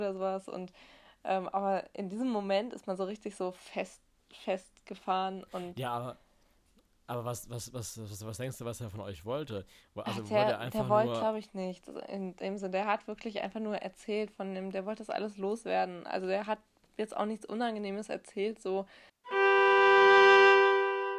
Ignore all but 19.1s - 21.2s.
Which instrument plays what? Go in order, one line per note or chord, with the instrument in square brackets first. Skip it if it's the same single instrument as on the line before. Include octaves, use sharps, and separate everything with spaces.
[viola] G4 B4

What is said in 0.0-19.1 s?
oder sowas. Und ähm, aber in diesem Moment ist man so richtig so fest festgefahren und ja, aber aber was, was, was, was, was denkst du, was er von euch wollte? Also Ach, der, wollte er einfach der wollte, glaube ich, nicht. In dem Sinne, der hat wirklich einfach nur erzählt von dem, der wollte das alles loswerden. Also der hat jetzt auch nichts Unangenehmes erzählt, so,